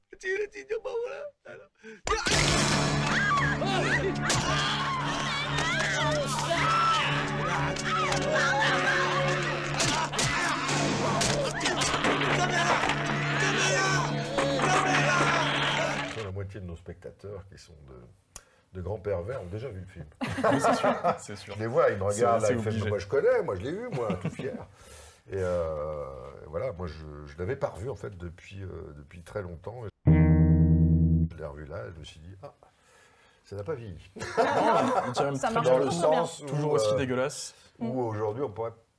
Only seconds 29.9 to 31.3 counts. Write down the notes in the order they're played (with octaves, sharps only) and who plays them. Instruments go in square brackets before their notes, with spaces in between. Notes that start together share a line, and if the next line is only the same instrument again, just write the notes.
[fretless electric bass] E2 D#3